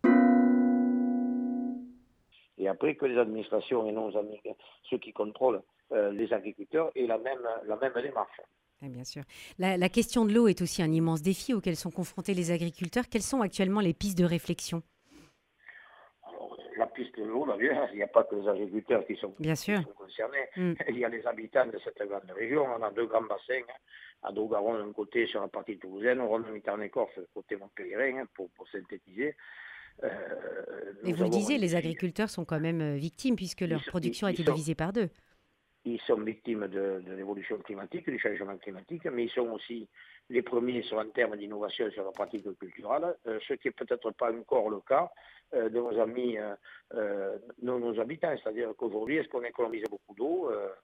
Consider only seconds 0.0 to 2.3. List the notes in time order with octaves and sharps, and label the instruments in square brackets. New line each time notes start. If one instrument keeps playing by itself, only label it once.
[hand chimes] A#3 B3 C#4 F4 F#6 B6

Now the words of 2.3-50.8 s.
Et après que les administrations et nos amis, ceux qui contrôlent euh, les agriculteurs, aient la même, la même démarche. bien sûr. La, la question de l'eau est aussi un immense défi auquel sont confrontés les agriculteurs. Quelles sont actuellement les pistes de réflexion? Piste de l'eau, d'ailleurs, il n'y a pas que les agriculteurs qui sont, concernés. Mm. Il y a les habitants de cette grande région. On a deux grands bassins, hein. à Dogaron d'un côté sur la partie toulousaine, au Rhône-Mitterrand-Écorce côté montpelliérain, hein, pour, synthétiser. Euh, Mais vous le disiez, les agriculteurs sont quand même euh, victimes puisque leur production a été divisée par deux. Ils sont victimes de, l'évolution climatique, du changement climatique, mais ils sont aussi les premiers sur en termes d'innovation sur la pratique culturelle, euh, ce qui n'est peut-être pas encore le cas euh, de nos amis, euh, euh, nos, habitants. C'est-à-dire qu'aujourd'hui, est-ce qu'on économise beaucoup d'eau